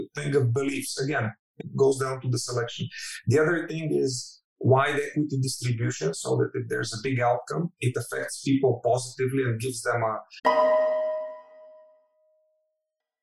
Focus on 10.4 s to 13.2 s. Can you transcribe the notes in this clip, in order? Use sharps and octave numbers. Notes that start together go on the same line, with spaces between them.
D#5 B5